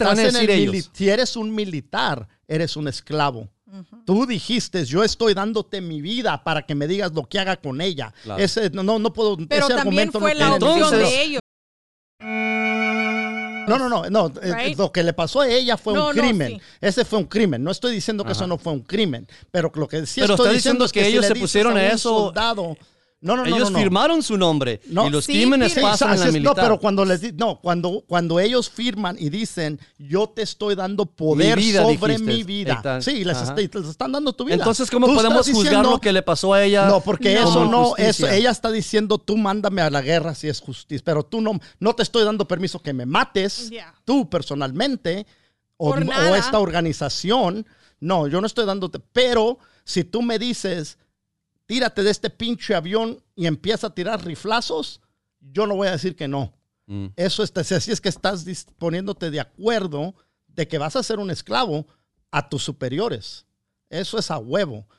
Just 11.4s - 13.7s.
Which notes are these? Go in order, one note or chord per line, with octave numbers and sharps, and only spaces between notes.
A3 F#5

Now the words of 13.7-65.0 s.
No, no, no, no. eh, Right? Lo que le pasó a ella fue No, un no, crimen. sí. Ese fue un crimen. No estoy diciendo que eso no fue un crimen, pero lo que sí Pero estoy está diciendo diciendo es que si ellos le se pusieron a un eso- soldado- no, no, no, ellos no, no. firmaron su nombre No. y los Sí, crímenes pasan en Así la militar. No, pero cuando les di- no, cuando, cuando ellos firman y dicen yo te estoy dando poder Mi vida, sobre dijiste. mi vida. Están- sí, les, están dando tu vida. Entonces, ¿cómo podemos juzgar diciendo- lo que le pasó a ella? No, porque No. eso no, eso, ella está diciendo tú mándame a la guerra si es justicia, pero tú no, no te estoy dando permiso que me mates, Yeah. tú personalmente, o, o esta organización. No, yo no estoy dándote, pero si tú me dices tírate de este pinche avión y empieza a tirar riflazos, yo no voy a decir que no. Mm. Eso es, así es que estás poniéndote de acuerdo de que vas a ser un esclavo a tus superiores. Eso es a huevo.